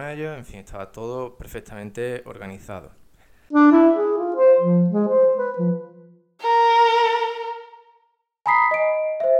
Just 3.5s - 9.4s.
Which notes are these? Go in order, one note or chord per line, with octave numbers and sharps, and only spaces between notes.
D4
E4
G#4
F4
C5
F3
G#3
C5
B4
F3
A#4
G#5 A#5 B5 D#6 B6 C7
D#5 D7
C5 E5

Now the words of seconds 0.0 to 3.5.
ellos, en fin, estaba todo perfectamente organizado.